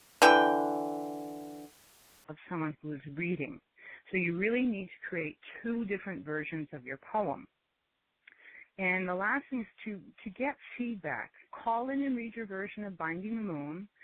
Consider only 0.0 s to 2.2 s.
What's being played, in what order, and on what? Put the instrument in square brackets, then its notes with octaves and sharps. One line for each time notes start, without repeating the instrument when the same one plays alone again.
[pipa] D3 E3 G5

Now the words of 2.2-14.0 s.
of someone who is reading. So you really need to create two different versions of your poem. And the last thing is to, to get feedback. Call in and read your version of Binding the Moon.